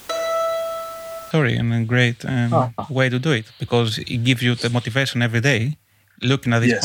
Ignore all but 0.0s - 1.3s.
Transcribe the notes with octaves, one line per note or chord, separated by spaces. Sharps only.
E5